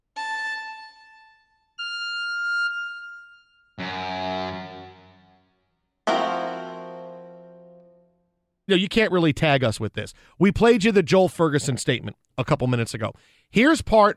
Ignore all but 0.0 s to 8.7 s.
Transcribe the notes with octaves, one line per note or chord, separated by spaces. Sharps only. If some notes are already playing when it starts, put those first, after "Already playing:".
A5
F6
F#2
F3 C4 E4 F#4 A#4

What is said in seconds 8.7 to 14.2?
know, you can't really tag us with this. We played you the Joel Ferguson statement a couple minutes ago. Here's part